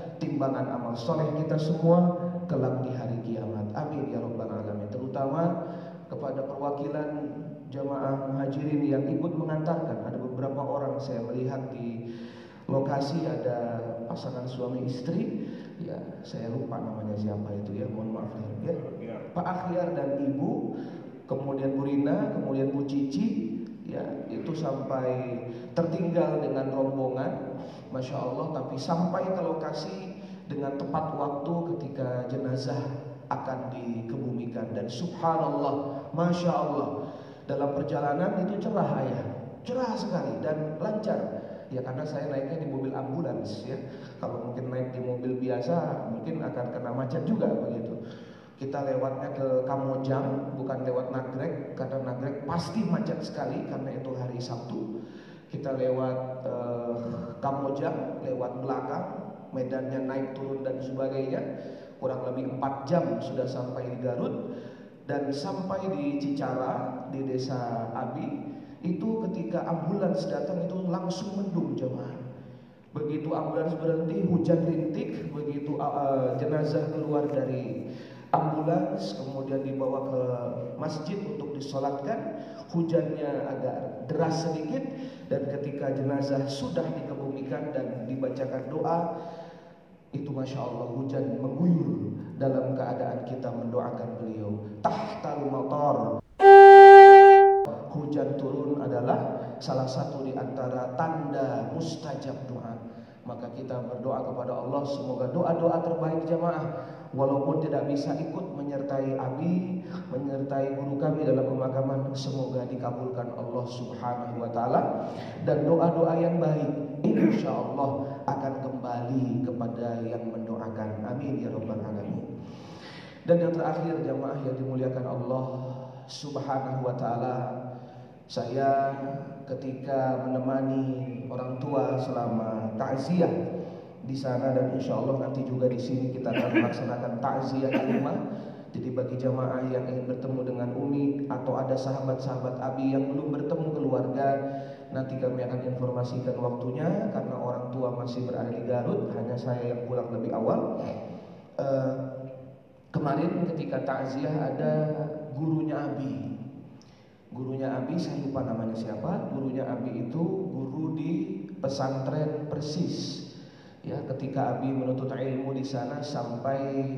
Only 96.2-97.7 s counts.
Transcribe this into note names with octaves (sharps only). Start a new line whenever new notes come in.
G4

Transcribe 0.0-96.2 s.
timbangan amal soleh kita semua kelak di hari kiamat. Amin ya rabbal alamin. Terutama kepada perwakilan jamaah muhajirin yang ikut mengantarkan. Ada beberapa orang saya melihat di lokasi ada pasangan suami istri. Ya, saya lupa namanya siapa itu ya. Mohon maaf ya. Pak Akhyar dan Ibu, kemudian Bu Rina, kemudian Bu Cici, ya itu sampai tertinggal dengan rombongan, masya Allah. Tapi sampai ke lokasi dengan tepat waktu ketika jenazah akan dikebumikan dan subhanallah, masya Allah dalam perjalanan itu cerah ayah, cerah sekali dan lancar. Ya karena saya naiknya di mobil ambulans ya. Kalau mungkin naik di mobil biasa mungkin akan kena macet juga begitu. Kita lewatnya ke Kamojang bukan lewat Nagrek karena Nagrek pasti macet sekali karena itu hari Sabtu. Kita lewat eh, Kamojang lewat belakang medannya naik turun dan sebagainya kurang lebih 4 jam sudah sampai di Garut dan sampai di Cicara di desa Abi itu ketika ambulans datang itu langsung mendung jemaah. Begitu ambulans berhenti hujan rintik begitu uh, jenazah keluar dari ambulans kemudian dibawa ke masjid untuk disolatkan hujannya agak deras sedikit dan ketika jenazah sudah dikebumikan dan dibacakan doa itu Masya Allah hujan mengguyur dalam keadaan kita mendoakan beliau. Tahtal motor